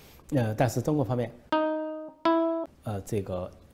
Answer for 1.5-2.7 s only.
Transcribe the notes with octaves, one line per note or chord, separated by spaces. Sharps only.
D#4
E4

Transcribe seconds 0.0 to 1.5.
呃，但是中国方面